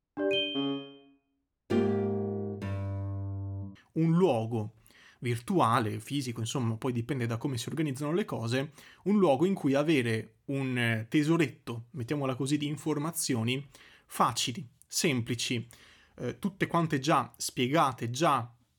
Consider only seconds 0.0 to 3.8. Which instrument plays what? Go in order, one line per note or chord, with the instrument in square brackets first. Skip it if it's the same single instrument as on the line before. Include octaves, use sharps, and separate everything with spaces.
[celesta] D4 G4 D5
D#7 G7
[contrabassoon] C#3
[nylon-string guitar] G#2 A#3 F4 G4
G2